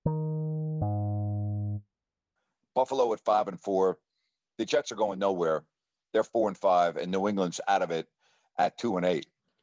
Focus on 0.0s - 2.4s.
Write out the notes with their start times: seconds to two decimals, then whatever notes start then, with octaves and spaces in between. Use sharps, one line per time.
0.06 D#3
0.82 G#2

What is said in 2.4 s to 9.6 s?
Buffalo at five and four. The Jets are going nowhere. They're four and five, and New England's out of it at two and eight.